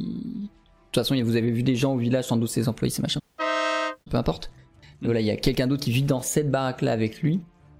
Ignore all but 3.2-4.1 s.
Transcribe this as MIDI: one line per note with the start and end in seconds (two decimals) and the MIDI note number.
3.39 3.89 63
3.39 3.89 72
3.39 3.89 76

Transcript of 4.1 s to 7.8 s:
peu importe. Mais voilà, il y a quelqu'un d'autre qui vit dans cette baraque-là avec lui